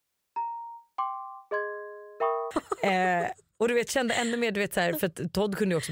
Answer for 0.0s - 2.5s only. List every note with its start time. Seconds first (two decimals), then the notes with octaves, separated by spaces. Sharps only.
0.36 A#5
0.98 G5 C6 D6
1.51 G#4 D#5 C6 G#6
2.20 A#4 E5 G5 B5 C#6 D#6